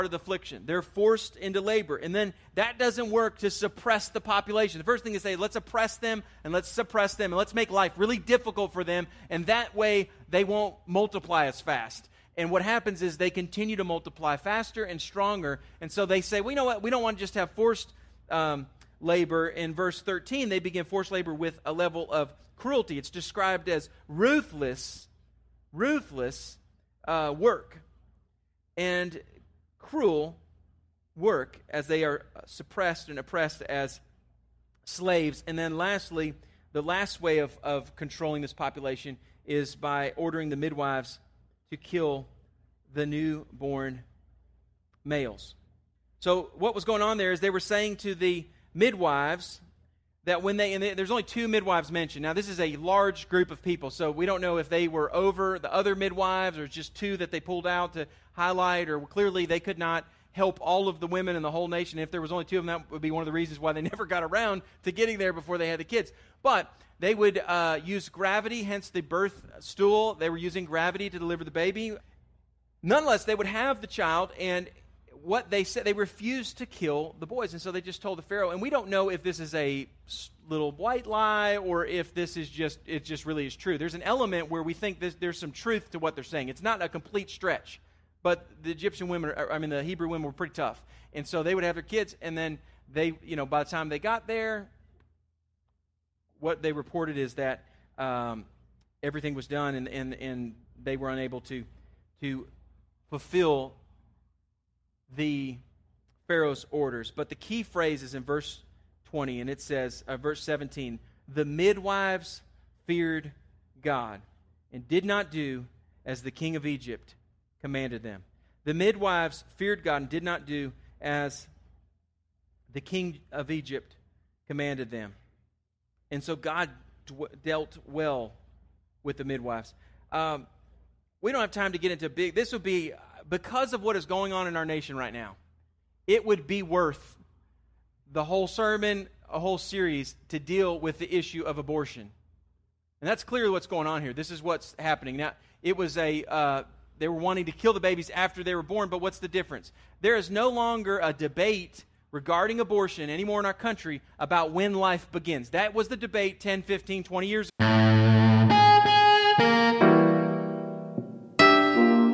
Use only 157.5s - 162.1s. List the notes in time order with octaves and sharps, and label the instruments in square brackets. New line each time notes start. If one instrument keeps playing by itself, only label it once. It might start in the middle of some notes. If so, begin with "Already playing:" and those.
[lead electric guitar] A2
G#4
G#4
A#3 A#4
[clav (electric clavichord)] E3 G3 A#3 E4 F#4
[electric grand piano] D4 G4 [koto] E5
[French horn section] A#3 F4